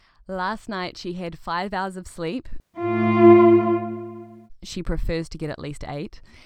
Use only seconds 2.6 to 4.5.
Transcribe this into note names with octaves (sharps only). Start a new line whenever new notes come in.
A2 F4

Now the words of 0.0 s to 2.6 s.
Last night she had five hours of sleep.